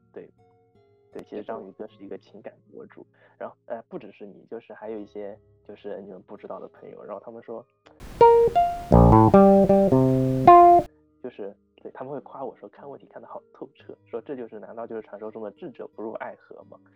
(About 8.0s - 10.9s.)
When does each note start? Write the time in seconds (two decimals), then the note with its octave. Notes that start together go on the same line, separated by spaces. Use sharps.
8.21 A#4
8.56 F5
8.92 A#1
9.12 A2
9.34 G3
9.69 G3
9.92 C3
10.47 F4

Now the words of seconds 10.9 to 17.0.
就是对他们会夸我说看问题看得好透彻，说这就是难道就是传说中的智者不入爱河吗？